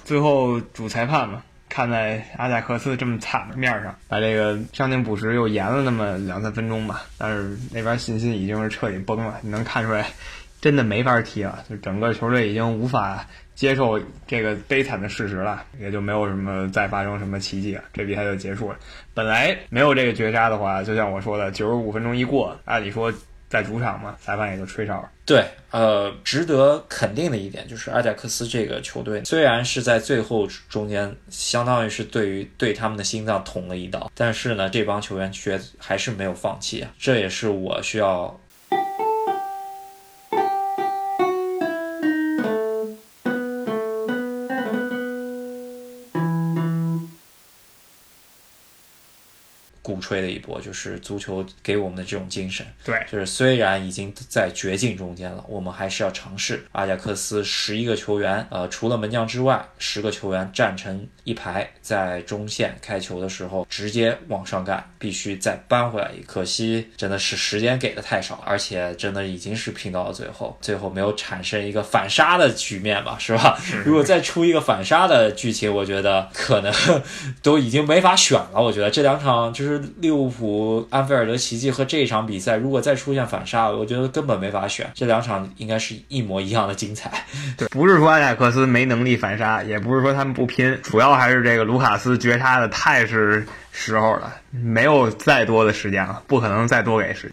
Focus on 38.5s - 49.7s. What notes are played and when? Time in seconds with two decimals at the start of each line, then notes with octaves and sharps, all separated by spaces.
38.72 G4
38.99 A4
39.27 G4
40.33 A4
40.37 G4
40.78 G4
41.19 F#4
41.61 E4
42.03 D#4
42.38 B3
42.44 A3
43.26 B3
43.67 A3
44.09 B3
44.50 C4
44.58 B3
44.65 A3
44.73 B3
44.91 B3
46.15 E3
46.56 E3